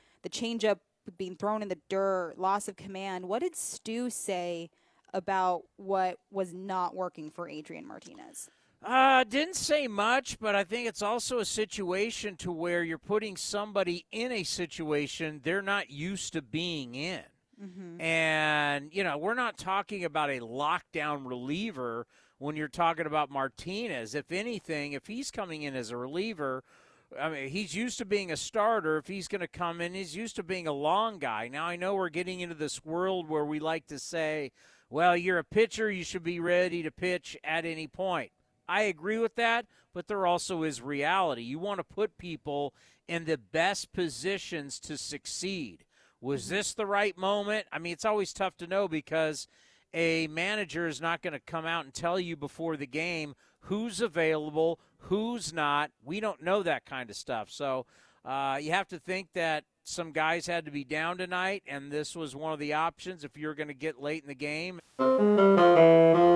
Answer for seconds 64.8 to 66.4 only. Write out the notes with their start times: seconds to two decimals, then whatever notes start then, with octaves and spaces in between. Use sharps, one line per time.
64.99 C4
65.19 G#3
65.38 G3
65.57 F3
65.76 E3
66.14 F3